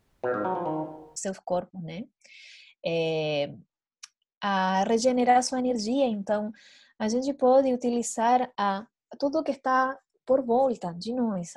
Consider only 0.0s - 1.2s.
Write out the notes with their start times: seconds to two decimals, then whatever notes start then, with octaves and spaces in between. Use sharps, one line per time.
0.24 B2
0.34 G#2
0.45 F#3
0.55 F3
0.66 D#3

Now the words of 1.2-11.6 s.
os seus corpos, né? É, a regenerar sua energia. Então, a gente pode utilizar a, tudo que está por volta de nós.